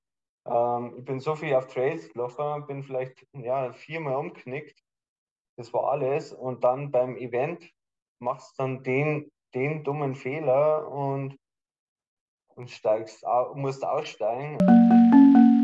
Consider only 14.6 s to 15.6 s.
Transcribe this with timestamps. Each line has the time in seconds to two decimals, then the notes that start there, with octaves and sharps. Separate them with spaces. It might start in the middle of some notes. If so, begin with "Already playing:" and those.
Already playing: F#3
14.68 A#3
14.91 A#3
15.12 C#4
15.35 A#3